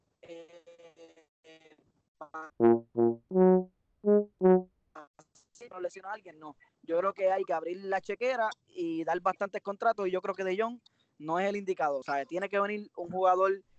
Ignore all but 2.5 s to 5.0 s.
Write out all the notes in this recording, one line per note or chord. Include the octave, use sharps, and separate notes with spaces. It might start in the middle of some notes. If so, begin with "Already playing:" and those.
A#2
A#2
F#3
G#3
F#3